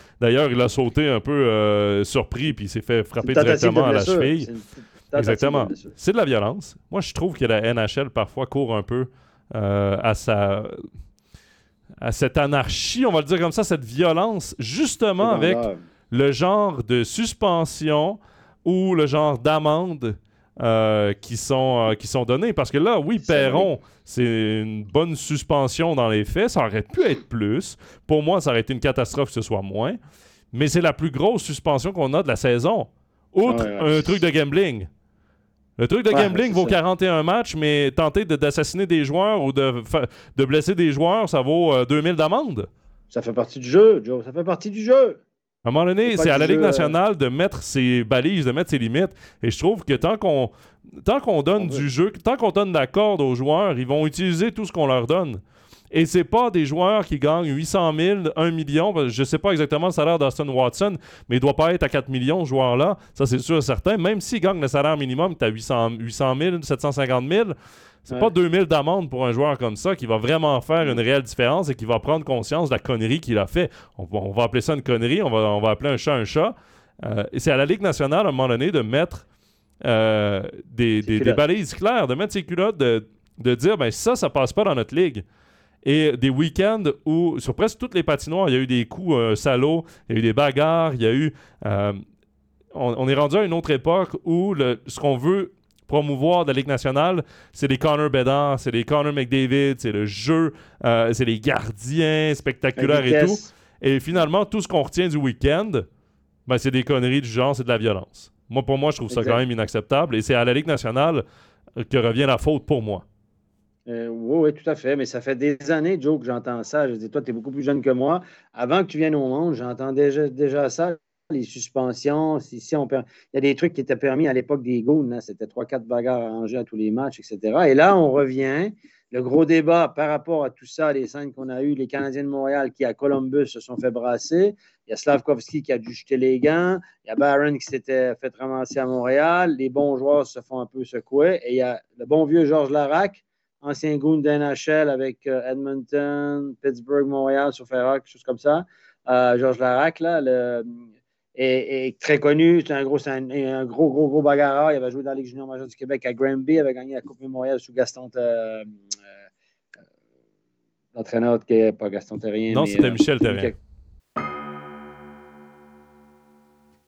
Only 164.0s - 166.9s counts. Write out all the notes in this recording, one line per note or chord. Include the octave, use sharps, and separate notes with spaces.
D2 D#6 C7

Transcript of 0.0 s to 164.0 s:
D'ailleurs, il a sauté un peu euh, surpris, puis il s'est fait frapper directement à la cheville. Exactement. C'est de la violence. Moi, je trouve que la NHL, parfois, court un peu à sa à cette anarchie, on va le dire comme ça, cette violence, justement avec le genre de suspension ou le genre d'amende euh, qui, sont, euh, qui sont donnés. Parce que là, oui, Perron, c'est une bonne suspension dans les faits. Ça aurait pu être plus. Pour moi, ça aurait été une catastrophe que ce soit moins. Mais c'est la plus grosse suspension qu'on a de la saison. Outre un truc de gambling. Le truc de gambling vaut 41 matchs, mais tenter d'assassiner des joueurs ou de, de blesser des joueurs, ça vaut 2000 euh, d'amende. Ça fait partie du jeu, Joe. Ça fait partie du jeu. À un moment donné, c'est à la Ligue nationale de mettre ses balises, de mettre ses limites. Et je trouve que tant qu'on tant qu'on donne du jeu, tant qu'on donne la corde aux joueurs, ils vont utiliser tout ce qu'on leur donne. Et c'est pas des joueurs qui gagnent 800 000, 1 million. Je sais pas exactement le salaire d'Austin Watson, mais il doit pas être à 4 millions, ce joueur-là. Ça, c'est sûr et certain. Même s'il gagne le salaire minimum, tu as 800, 800 000, 750 000. C'est pas 2000 d'amende pour un joueur comme ça qui va vraiment faire une réelle différence et qui va prendre conscience de la connerie qu'il a fait. On, va appeler ça une connerie, on va, on va appeler un chat un chat. Euh, et c'est à la Ligue nationale, à un moment donné, de mettre euh, des, balises claires, de mettre ses culottes, de, dire ben ça, ça passe pas dans notre ligue. Et des week-ends où, sur presque toutes les patinoires, il y a eu des coups euh, salauds, il y a eu des bagarres, il y a eu on, est rendu à une autre époque où le, ce qu'on veut promouvoir de la Ligue nationale, c'est les Connor Bedard, c'est les Connor McDavid, c'est le jeu, euh, c'est les gardiens spectaculaires et tout. Et finalement, tout ce qu'on retient du week-end, ben, c'est des conneries du genre, c'est de la violence. Moi, pour moi, je trouve ça quand même inacceptable. Et c'est à la Ligue nationale que revient la faute pour moi. Euh, oui, oui, tout à fait. Mais ça fait des années, Joe, que j'entends ça. Je dis, toi, tu es beaucoup plus jeune que moi. Avant que tu viennes au monde, j'entendais déjà, déjà ça les suspensions. Si, on Il y a des trucs qui étaient permis à l'époque des Goons. Hein. C'était 3-4 bagarres arrangées à tous les matchs, etc. Et là, on revient. Le gros débat par rapport à tout ça, les scènes qu'on a eues, les Canadiens de Montréal qui, à Columbus, se sont fait brasser. Il y a Slavkovski qui a dû jeter les gants. Il y a Barron qui s'était fait ramasser à Montréal. Les bons joueurs se font un peu secouer. Et il y a le bon vieux Georges Larac, ancien goon d'NHL avec euh, Edmonton, Pittsburgh, Montréal, sur quelque chose comme ça. Euh, Georges Larac, là, le, est, très connu. C'est un gros, un, gros, gros, gros bagarreur. Il avait joué dans la Ligue junior majeure du Québec à Granby. Il avait gagné la Coupe Mémorial sous Gaston. Euh, euh, L'entraîneur qui n'est pas Gaston Terrien. Non, c'était Michel Terrien.